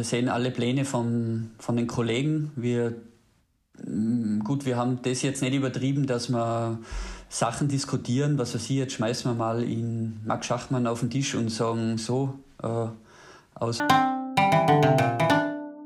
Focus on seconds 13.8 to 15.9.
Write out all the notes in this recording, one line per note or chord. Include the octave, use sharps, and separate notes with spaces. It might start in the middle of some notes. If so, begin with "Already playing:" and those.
Already playing: D4
C4
G3
E3
D3
C3
A#2
E3
D4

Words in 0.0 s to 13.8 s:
sehen alle Pläne von, von den Kollegen. Wir, mm, gut, wir haben das jetzt nicht übertrieben, dass wir Sachen diskutieren, was weiß ich, jetzt schmeißen wir mal in Max Schachmann auf den Tisch und sagen, so, äh, aus